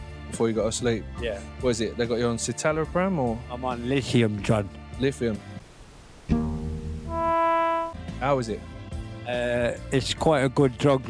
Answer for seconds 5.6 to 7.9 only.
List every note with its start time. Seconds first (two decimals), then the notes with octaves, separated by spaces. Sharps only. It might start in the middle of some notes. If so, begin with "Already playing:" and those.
6.29 E1 D#2 A#3
7.08 E4